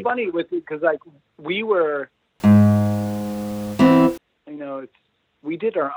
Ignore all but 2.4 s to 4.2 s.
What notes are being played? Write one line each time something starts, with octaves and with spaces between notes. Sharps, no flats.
G#2
E3 B3 C4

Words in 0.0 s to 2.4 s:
it's funny with it because like we were